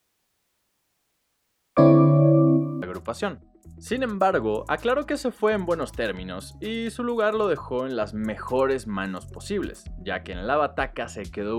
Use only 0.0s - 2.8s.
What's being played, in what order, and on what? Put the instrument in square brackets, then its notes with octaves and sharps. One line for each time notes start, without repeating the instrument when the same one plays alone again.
[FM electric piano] D3 C4 E4 C#5 D5 D6